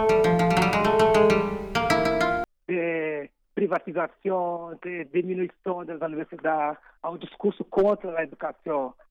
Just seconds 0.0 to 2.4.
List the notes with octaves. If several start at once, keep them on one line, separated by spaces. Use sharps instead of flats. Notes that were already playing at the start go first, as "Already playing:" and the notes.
Already playing: A3
G3
F3
F3
G3
F#3
G3
G#3
A3
A3
G#3
G3
A#3
E4
E4
F4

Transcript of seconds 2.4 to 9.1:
de privatização, de diminuição das universidades, há um discurso contra a educação.